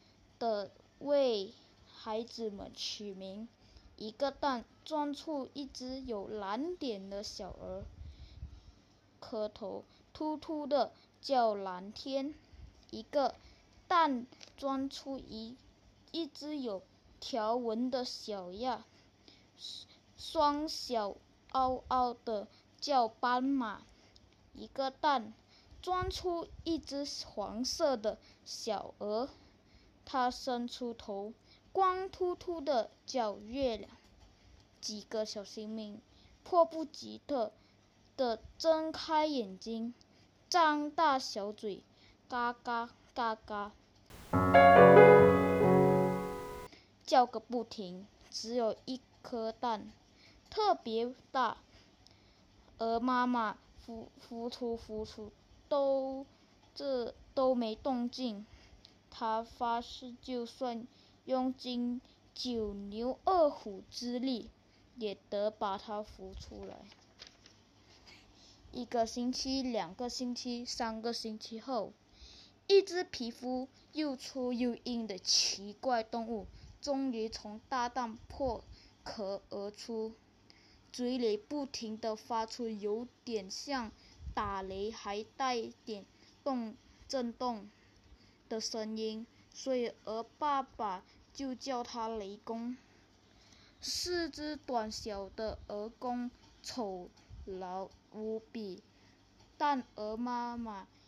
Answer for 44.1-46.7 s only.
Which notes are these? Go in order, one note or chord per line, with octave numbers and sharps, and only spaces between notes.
F#2
C#5 F5
C#3 F#3 B4 D5
G#4 B4
F#2
C#3 F#3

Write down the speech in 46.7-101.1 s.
叫个不停。只有一颗蛋，特别大。鹅妈妈孵孵出孵出都。这都没动静，他发誓，就算用尽九牛二虎之力，也得把它孵出来。一个星期，两个星期，三个星期后，一只皮肤又粗又硬的奇怪动物，终于从大蛋破壳而出，嘴里不停地发出有点像打雷，还带点。动震动的声音，所以鹅爸爸就叫它雷公。四只短小的鹅公丑陋无比，但鹅妈妈